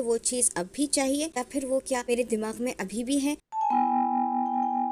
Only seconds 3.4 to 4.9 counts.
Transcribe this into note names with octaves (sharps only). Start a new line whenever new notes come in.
A5
G#5
B3 E4 G5
G5
G#5
G5